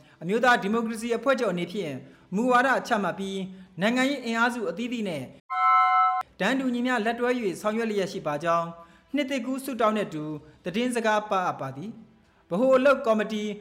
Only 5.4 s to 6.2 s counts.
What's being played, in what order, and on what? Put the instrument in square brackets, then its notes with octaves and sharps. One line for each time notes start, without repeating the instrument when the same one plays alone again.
[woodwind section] F#5 C6 E6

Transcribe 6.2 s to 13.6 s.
ဒန်းတူညီမျှလက်တွဲ၍ဆောင်ရွက်လျက်ရှိပါကြောင်းနှစ်သိကူးဆုတောင်းတဲ့တူတည်င်းစကားပါအပ်ပါသည်ဗဟိုအလုပ်ကော်မတီ